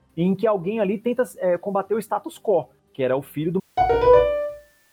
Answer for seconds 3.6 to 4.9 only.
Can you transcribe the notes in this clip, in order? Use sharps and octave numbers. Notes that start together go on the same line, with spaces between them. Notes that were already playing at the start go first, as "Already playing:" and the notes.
F#5
A#4
B4
D5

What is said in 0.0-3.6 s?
Em que alguém ali tenta é, combater o status quo, que era o filho do